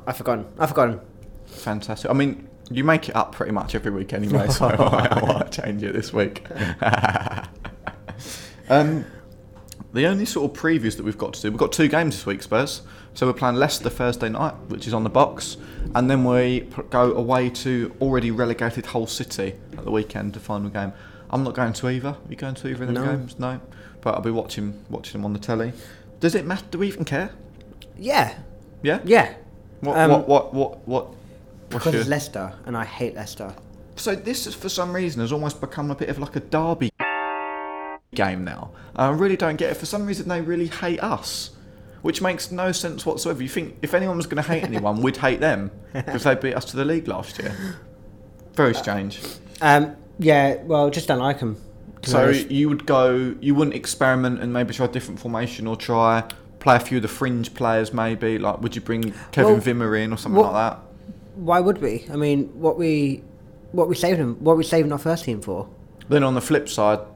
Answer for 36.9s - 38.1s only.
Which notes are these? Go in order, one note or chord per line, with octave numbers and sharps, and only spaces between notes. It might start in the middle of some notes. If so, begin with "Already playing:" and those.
D#4 G4 C#5 F5 A5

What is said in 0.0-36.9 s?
I've forgotten. I've forgotten. Fantastic. I mean, you make it up pretty much every week anyway, so I might change it this week. um, the only sort of previews that we've got to do, we've got two games this week, Spurs. So we're playing Leicester Thursday night, which is on the box, and then we go away to already relegated Hull City at the weekend to final game. I'm not going to either. Are you going to either of the No. games? No. But I'll be watching watching them on the telly. Does it matter? Do we even care? Yeah. Yeah. Yeah. What? Um, what? What? What? What? Because your- it's Leicester, and I hate Leicester. So this, is, for some reason, has almost become a bit of like a derby